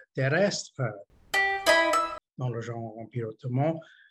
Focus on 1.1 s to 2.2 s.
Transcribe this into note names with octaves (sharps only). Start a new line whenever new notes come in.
G4
E4 D#5 B5
E6